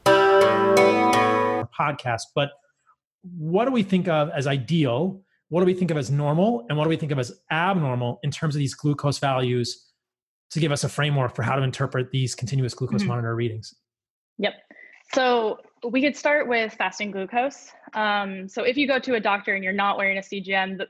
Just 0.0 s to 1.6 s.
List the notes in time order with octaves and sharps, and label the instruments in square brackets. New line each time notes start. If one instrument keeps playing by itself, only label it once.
[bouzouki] G3 E4
A2
B3
A2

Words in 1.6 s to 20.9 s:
a podcast. But what do we think of as ideal? What do we think of as normal? And what do we think of as abnormal in terms of these glucose values to give us a framework for how to interpret these continuous glucose mm-hmm. monitor readings? Yep. So we could start with fasting glucose. Um, so if you go to a doctor and you're not wearing a CGM, the,